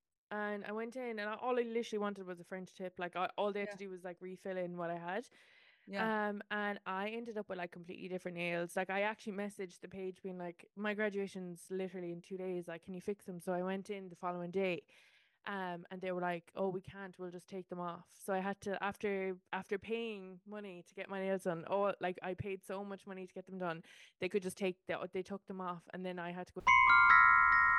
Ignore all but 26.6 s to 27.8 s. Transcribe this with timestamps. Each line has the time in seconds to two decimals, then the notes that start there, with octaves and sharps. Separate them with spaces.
26.67 B5 C6 C7 C#7
26.87 D6 F6
27.10 E6 F6 G#6 A#6 B6
27.52 A#6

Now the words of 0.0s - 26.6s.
And I went in and I, all I literally wanted was a French tip. Like I, all they had Yeah. to do was like refill in what I had. Yeah. Um, and I ended up with like completely different nails. Like I actually messaged the page being like, my graduation's literally in two days. Like, can you fix them? So I went in the following day. Um, and they were like, "Oh, we can't. We'll just take them off." So I had to after after paying money to get my nails done. Oh, like I paid so much money to get them done. They could just take the they took them off, and then I had to go